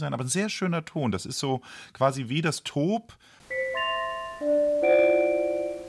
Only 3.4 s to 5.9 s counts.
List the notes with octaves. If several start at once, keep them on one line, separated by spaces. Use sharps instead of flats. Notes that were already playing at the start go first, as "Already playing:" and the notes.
C5 B6 C#7
E5 C6 A6 A#6 F7
D4 D5
E4 F4 C5 D5 F#5 D7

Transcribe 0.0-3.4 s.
sein. Aber ein sehr schöner Ton. Das ist so quasi wie das Taub.